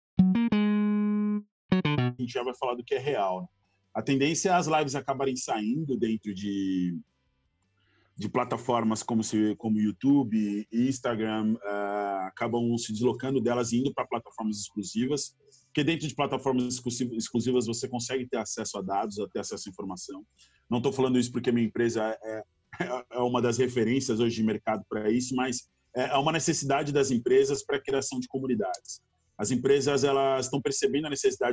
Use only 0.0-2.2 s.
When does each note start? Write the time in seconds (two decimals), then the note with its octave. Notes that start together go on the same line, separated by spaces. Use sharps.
0.19 F#3
0.35 A#3
0.52 G#3
1.72 F#3
1.85 D3
1.98 B2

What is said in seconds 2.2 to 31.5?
gente já vai falar do que é real. Né? A tendência é as lives acabarem saindo dentro de, de plataformas como, se, como YouTube e Instagram, uh, acabam se deslocando delas e indo para plataformas exclusivas, porque dentro de plataformas exclusivas você consegue ter acesso a dados, ter acesso à informação. Não estou falando isso porque minha empresa é, é, é uma das referências hoje de mercado para isso, mas é, uma necessidade das empresas para a criação de comunidades. As empresas elas estão percebendo a necessidade